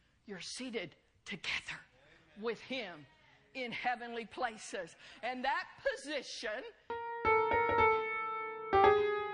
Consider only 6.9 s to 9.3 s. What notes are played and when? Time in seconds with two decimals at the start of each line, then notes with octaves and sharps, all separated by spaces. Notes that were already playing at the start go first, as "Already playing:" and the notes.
Already playing: A#4
7.25 A4
7.51 A#4
7.69 A#4
7.78 A4
8.73 G4
8.84 G#4